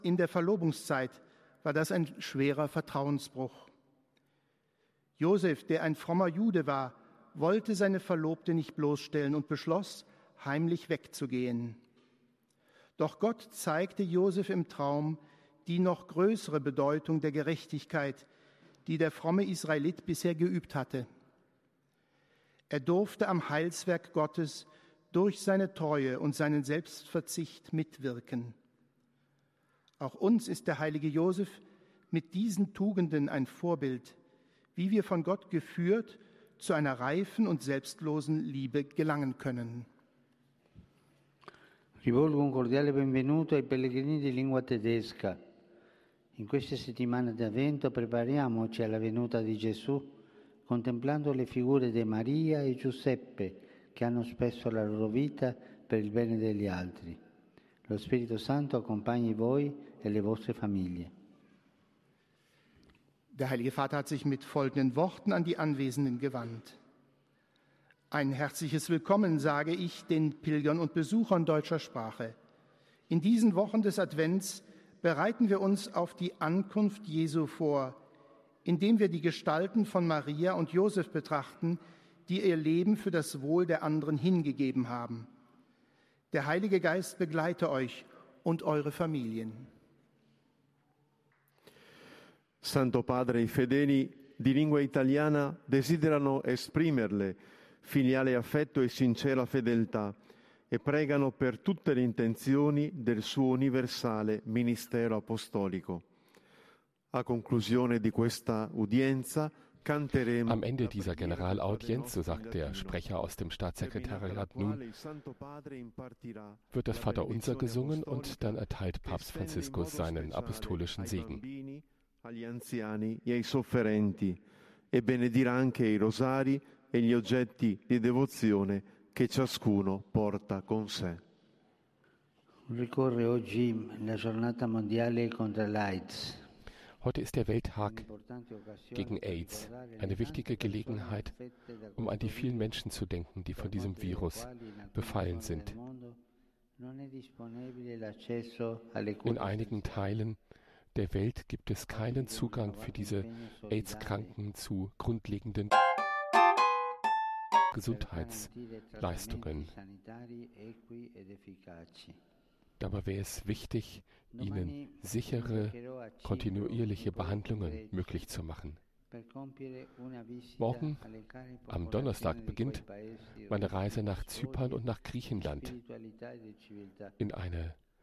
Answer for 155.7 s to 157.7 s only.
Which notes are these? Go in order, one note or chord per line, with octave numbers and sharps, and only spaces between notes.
C5 F5 G5 G#5
D5
F4 G4 A5 D#6
B4 G#5 C6 D#6
A5
C#5 A#5 B5